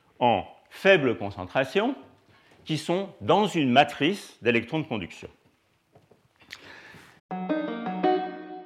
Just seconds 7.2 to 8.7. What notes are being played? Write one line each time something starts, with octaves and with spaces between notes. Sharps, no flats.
F#3
D4 D#4
A#3
F#3
D#4 F#4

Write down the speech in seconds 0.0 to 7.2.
en faible concentration qui sont dans une matrice d'électrons de conduction.